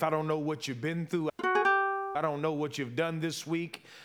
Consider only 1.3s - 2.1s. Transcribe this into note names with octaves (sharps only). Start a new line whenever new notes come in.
F4
F#4
G#4
G4